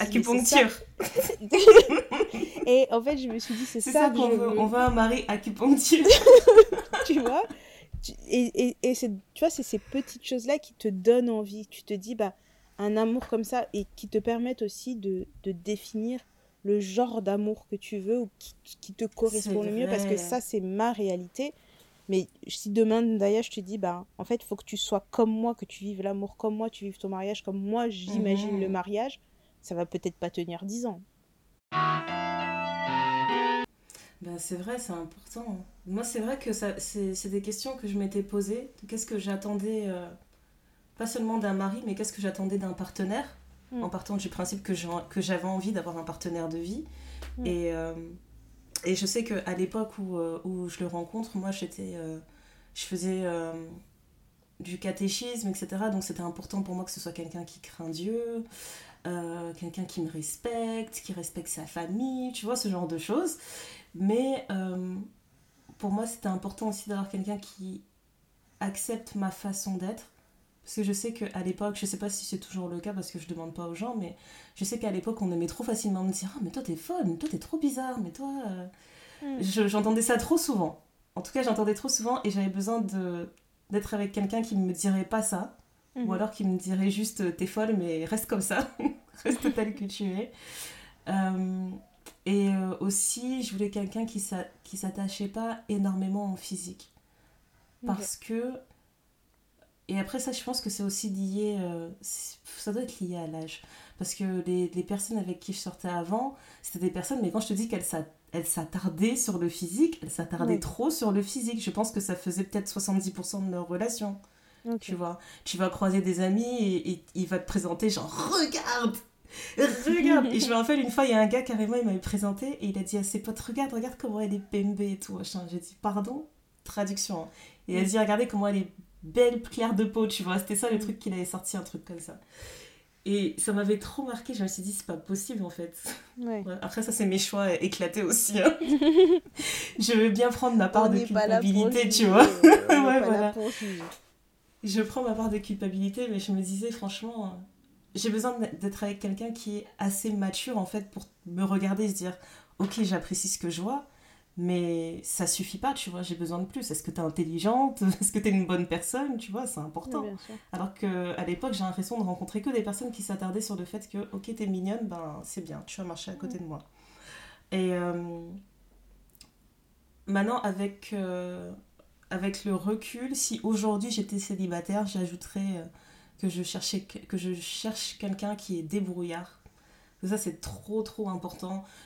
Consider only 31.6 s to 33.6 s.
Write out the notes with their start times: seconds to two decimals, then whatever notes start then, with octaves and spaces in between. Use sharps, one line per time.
31.73 D#2 E4 F#4
32.08 F2 D4 F5
32.41 E5
32.87 C3 A#5
33.29 A#3 B3 G4 G#4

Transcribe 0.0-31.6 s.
Acupuncture Et en fait, je me suis dit, c'est ça, qu'on veut. On veut un mari acupuncture. tu vois? Et, et, et tu vois, c'est ces petites choses-là qui te donnent envie. Tu te dis, bah, un amour comme ça et qui te permettent aussi de, de définir le genre d'amour que tu veux ou qui, qui te correspond le mieux parce que ça c'est ma réalité mais si demain d'ailleurs je te dis bah en fait il faut que tu sois comme moi que tu vives l'amour comme moi tu vives ton mariage comme moi j'imagine mhm. le mariage ça va peut-être pas tenir dix ans